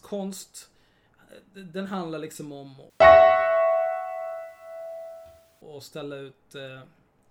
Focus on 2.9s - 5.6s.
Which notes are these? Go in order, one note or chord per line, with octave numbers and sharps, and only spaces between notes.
E5 F#5 C#6 A#6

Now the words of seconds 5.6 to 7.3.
att ställa ut eh,